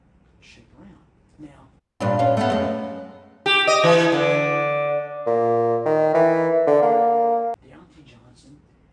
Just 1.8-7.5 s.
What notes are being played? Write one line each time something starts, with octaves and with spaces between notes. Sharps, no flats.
G2 A#2 D4
C#4 F4
A3 B3
F#2 G#3
G4
D#5
E3
D3
A#2
D#3
E3
D3
A#3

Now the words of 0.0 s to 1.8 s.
shake around. Now